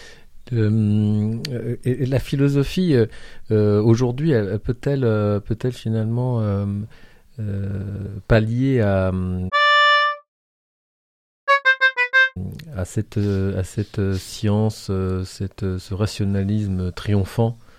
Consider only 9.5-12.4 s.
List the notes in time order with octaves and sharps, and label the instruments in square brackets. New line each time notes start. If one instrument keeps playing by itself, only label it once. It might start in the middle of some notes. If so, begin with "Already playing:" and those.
[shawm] D5
C#5
C5
C5
B4
C5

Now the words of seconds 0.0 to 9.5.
et, la philosophie aujourd'hui, peut-elle, peut-elle finalement euh, pallier à,